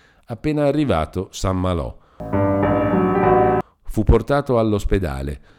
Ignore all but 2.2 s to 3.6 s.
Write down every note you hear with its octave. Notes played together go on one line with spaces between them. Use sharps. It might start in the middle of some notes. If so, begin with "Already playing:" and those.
Already playing: A1
G2
A1
F#3
G4
A1 F#4